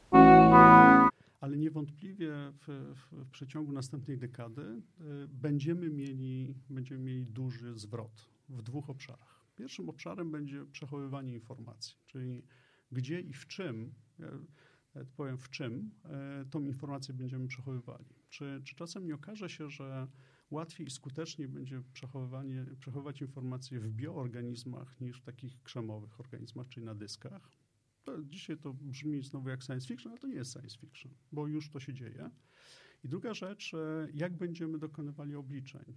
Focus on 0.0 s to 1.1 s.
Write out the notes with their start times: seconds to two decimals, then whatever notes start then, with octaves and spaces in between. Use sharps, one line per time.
0.13 A1 F#4
0.52 B3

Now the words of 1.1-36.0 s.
ale niewątpliwie w, w, w przeciągu następnej dekady y, będziemy mieli, będziemy mieli duży zwrot w dwóch obszarach. Pierwszym obszarem będzie przechowywanie informacji, czyli gdzie i w czym, ja powiem w czym, y, tą informację będziemy przechowywali. Czy, czy czasem nie okaże się, że łatwiej i skuteczniej będzie przechowywanie, przechowywać informacje w bioorganizmach niż w takich krzemowych organizmach, czyli na dyskach. To dzisiaj to brzmi znowu jak science fiction, ale to nie jest science fiction, bo już to się dzieje. I druga rzecz, e, jak będziemy dokonywali obliczeń?